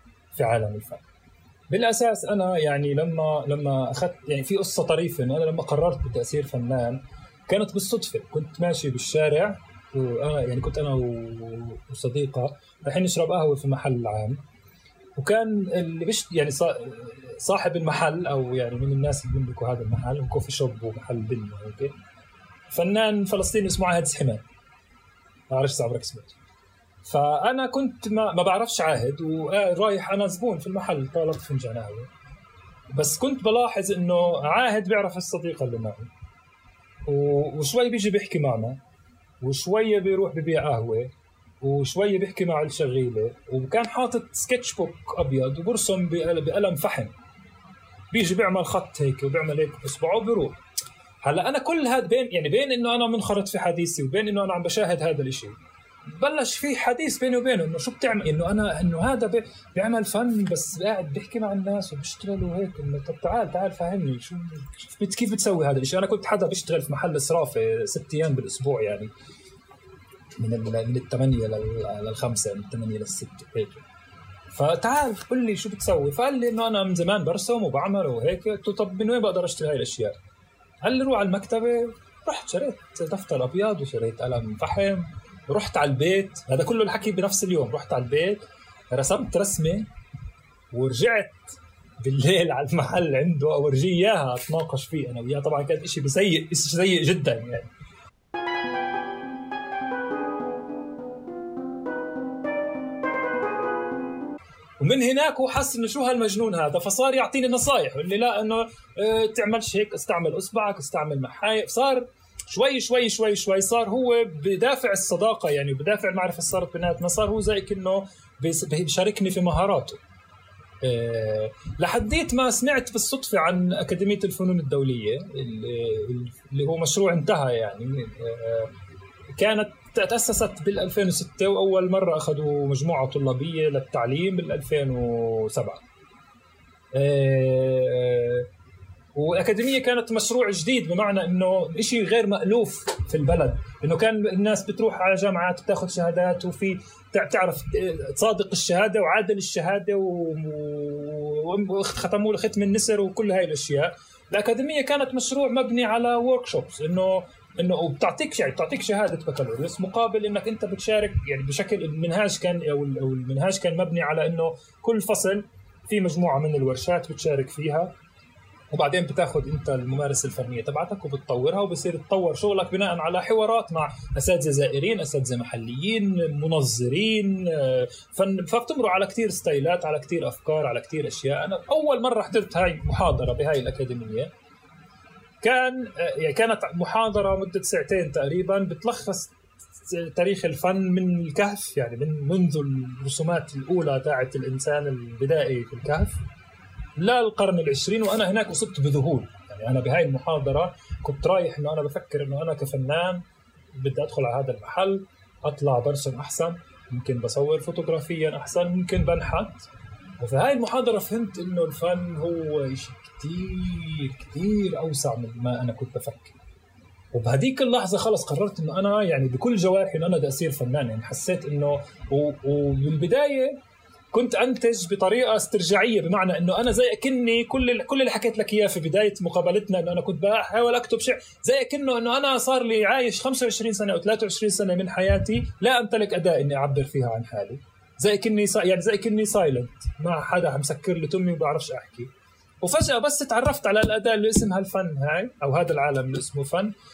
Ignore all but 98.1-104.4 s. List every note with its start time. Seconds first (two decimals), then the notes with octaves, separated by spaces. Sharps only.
98.34 F4 G#5
98.47 B5
98.54 G#5
98.64 B3
98.74 G5
98.94 G4 G#5
99.23 C4
99.51 G4 G#5
99.72 G5
99.81 C4
99.91 B4
100.10 D4 G#4
100.40 B3
100.69 D4
100.98 B3
101.27 F4
101.57 C4
101.86 D#4 B4
102.16 C4
102.44 D#4 D5
102.75 C4
103.03 D#4 C5
103.14 C5
103.23 B4
103.33 B3
103.43 G#4
103.63 F4 B4
103.91 C4
104.21 D4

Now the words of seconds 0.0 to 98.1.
في عالم الفن بالأساس أنا يعني لما لما اخذت يعني في قصة طريفة إنه أنا لما قررت بتأثير فنان كانت بالصدفة كنت ماشي بالشارع وأنا يعني كنت أنا وصديقة رايحين نشرب قهوة في محل عام. وكان اللي بيشت يعني صاحب المحل أو يعني من الناس اللي بيملكوا هذا المحل كوفي شوب ومحل بن هيك فنان فلسطيني اسمه عاهد سحمان ما بعرفش عمرك سمعت فأنا كنت ما, ما بعرفش عاهد ورايح أنا زبون في المحل طالبت فنجان قهوة. بس كنت بلاحظ إنه عاهد بيعرف الصديقة اللي معي. وشوي بيجي بيحكي معنا. وشوية بيروح ببيع قهوة وشوية بيحكي مع الشغيلة وكان حاطط سكتش بوك أبيض وبرسم بقلم فحم. بيجي بيعمل خط هيك وبيعمل هيك باصبعه وبيروح. هلأ أنا كل هذا بين يعني بين إنه أنا منخرط في حديثي وبين إنه أنا عم بشاهد هذا الشيء بلش في حديث بيني وبينه إنه شو بتعمل؟ إنه أنا إنه هذا بيعمل فن بس قاعد بيحكي مع الناس وبيشتغل وهيك. إنه طب تعال تعال فهمني شو كيف بتسوي هذا الشيء أنا كنت حدا بيشتغل في محل صرافه ست أيام بالأسبوع يعني. من من الثمانية للخمسة من الثمانية للستة هيك. فتعال قل لي شو بتسوي. فقال لي إنه أنا من زمان برسم وبعمل وهيك. قلت له طب من وين بقدر أشتري هاي الأشياء؟ قال لي روح على المكتبة. رحت شريت دفتر أبيض وشريت قلم فحم. ورحت على البيت هذا كله الحكي بنفس اليوم رحت على البيت رسمت رسمة ورجعت بالليل على المحل عنده أورجيه إياها أتناقش فيه أنا وياه. طبعا كان شيء بسيء سيء جدا يعني.